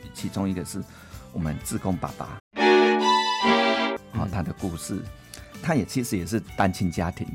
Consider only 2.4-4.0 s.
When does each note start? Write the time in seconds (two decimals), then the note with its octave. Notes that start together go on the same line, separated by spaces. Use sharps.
2.58 A3 D4 F#4 A#4 G#5
3.00 A5 B5
3.44 A#3 C#4 E4 G4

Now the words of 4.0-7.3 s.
哈、嗯他的故事，他也其实也是单亲家庭。